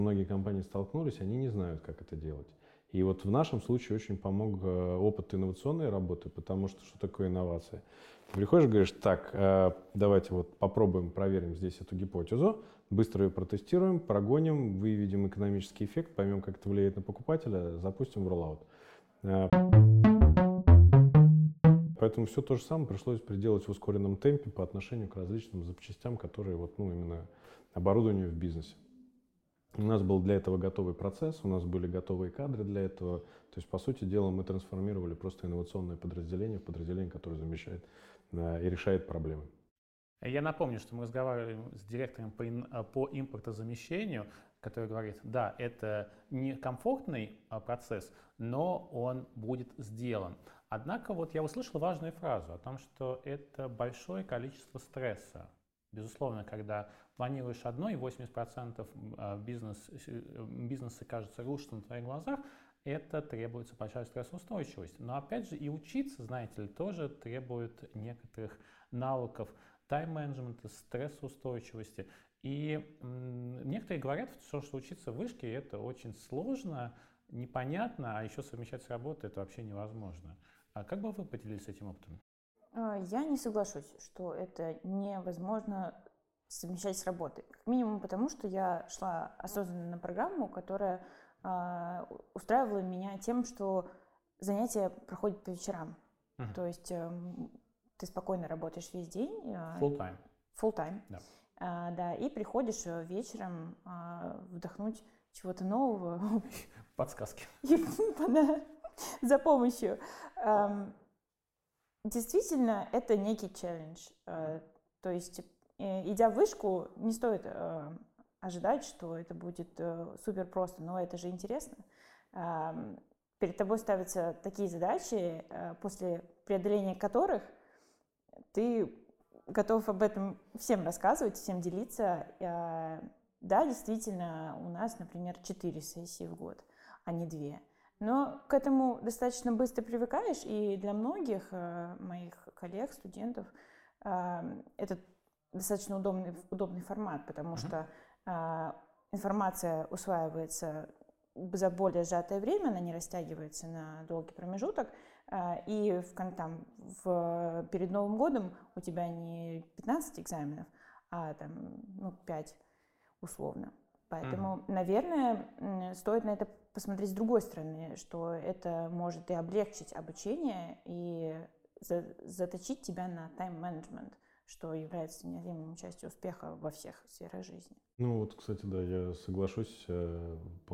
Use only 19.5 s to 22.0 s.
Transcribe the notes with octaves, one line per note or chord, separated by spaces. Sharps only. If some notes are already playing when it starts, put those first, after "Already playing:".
F#3
A2
A3
D#2
F#3
F2
C#3
D#3
E3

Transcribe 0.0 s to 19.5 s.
многие компании столкнулись, они не знают, как это делать. И вот в нашем случае очень помог опыт инновационной работы, потому что что такое инновация? приходишь, говоришь, так, э, давайте вот попробуем, проверим здесь эту гипотезу, быстро ее протестируем, прогоним, выведем экономический эффект, поймем, как это влияет на покупателя, запустим в роллаут. Э,